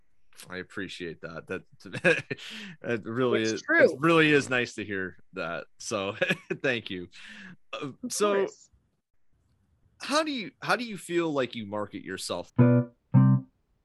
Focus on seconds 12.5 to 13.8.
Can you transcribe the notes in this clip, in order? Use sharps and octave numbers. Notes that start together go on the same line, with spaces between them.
B2 B3 F4 B4 D5
C3 G3 C4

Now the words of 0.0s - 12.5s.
I appreciate that. That it really It's is. true. It really is nice to hear that. So thank you. Um, of so course. how do you how do you feel like you market yourself?